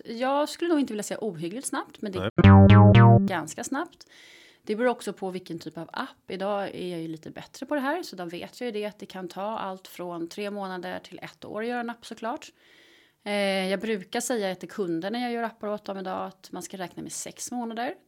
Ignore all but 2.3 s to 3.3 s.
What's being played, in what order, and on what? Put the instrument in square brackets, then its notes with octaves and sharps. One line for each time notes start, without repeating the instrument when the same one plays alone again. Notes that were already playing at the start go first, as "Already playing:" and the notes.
[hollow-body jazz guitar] F3
[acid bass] G2 [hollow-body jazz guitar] G3
[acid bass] G#2
A#2